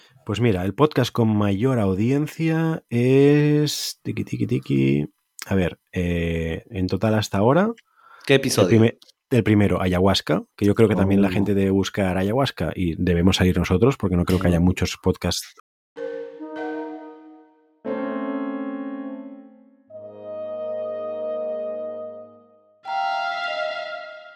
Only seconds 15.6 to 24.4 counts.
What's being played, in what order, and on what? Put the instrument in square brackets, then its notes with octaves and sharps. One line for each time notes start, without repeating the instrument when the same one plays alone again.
[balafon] D4 A#4 C5
[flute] D#4
[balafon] A#4 E5 F#5
[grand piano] A3 C4 C#4
[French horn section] G#2 A#3 D#5
[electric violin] E5 F5 [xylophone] G5 A#5
[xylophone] D#5 F7